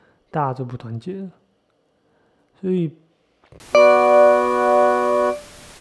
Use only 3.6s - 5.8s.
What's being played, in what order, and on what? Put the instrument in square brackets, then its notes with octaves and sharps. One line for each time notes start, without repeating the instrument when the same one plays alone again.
[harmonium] B3 F#4 [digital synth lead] D5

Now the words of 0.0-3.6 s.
大家就不团结了。所以